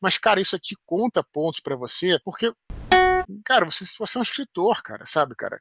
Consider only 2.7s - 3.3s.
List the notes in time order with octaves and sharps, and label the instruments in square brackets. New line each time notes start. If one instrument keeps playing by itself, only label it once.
[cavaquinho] F#4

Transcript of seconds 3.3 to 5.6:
cara, você, você é um escritor, cara, sabe, cara?